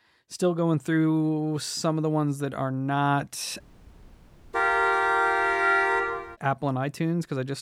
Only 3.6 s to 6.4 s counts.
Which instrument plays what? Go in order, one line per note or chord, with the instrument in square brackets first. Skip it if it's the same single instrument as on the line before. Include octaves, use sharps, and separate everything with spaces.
[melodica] F4 G4 A#4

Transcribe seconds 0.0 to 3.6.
Still going through some of the ones that are not